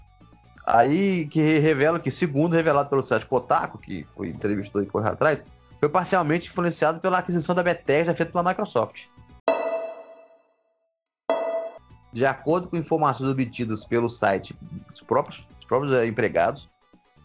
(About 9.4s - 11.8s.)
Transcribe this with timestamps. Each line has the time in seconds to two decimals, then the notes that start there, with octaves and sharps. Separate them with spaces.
9.48 E5
11.29 E5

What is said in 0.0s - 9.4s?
Aí que revela que, segundo revelado pelo site Kotaku, que foi entrevistou e correu atrás, foi parcialmente influenciado pela aquisição da Bethesda feita pela Microsoft.